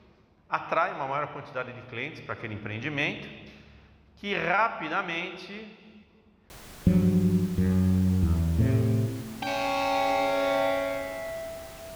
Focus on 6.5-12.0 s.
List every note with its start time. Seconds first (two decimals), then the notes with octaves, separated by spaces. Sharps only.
6.87 G2 F3 F#3
7.58 F#2
8.23 E2
8.58 A2 C3
9.43 C#4 E5 G5